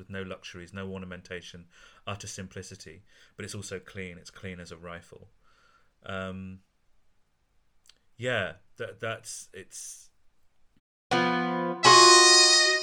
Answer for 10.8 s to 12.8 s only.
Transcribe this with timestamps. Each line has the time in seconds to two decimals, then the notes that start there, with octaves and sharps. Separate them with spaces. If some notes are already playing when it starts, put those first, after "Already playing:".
11.11 F3 B3
11.85 F4 F#4 D#5 G#5